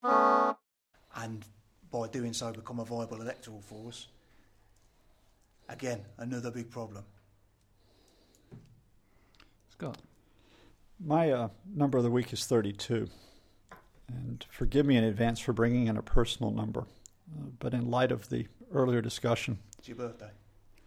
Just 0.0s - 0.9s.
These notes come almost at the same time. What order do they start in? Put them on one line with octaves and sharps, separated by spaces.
B3 C#4 A3